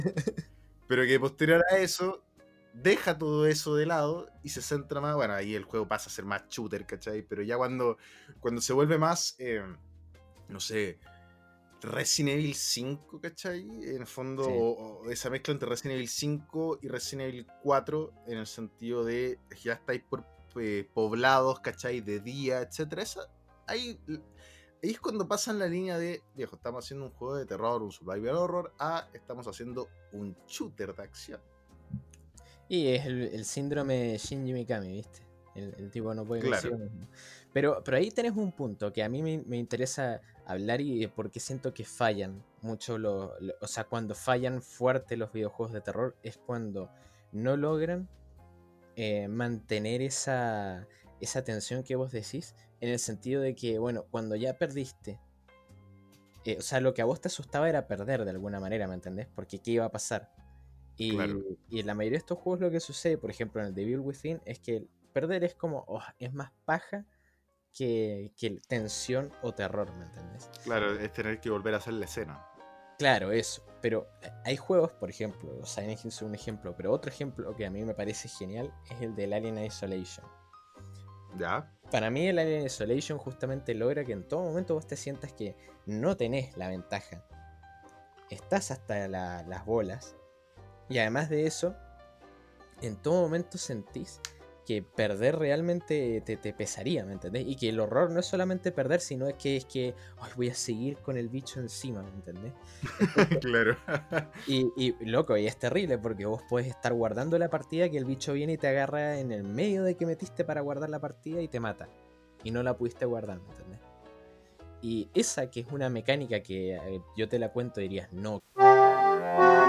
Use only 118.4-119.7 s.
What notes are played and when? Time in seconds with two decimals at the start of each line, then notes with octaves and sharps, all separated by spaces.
118.58 C3 G4
118.78 F2
118.98 F2
119.18 F3
119.37 C3 F#4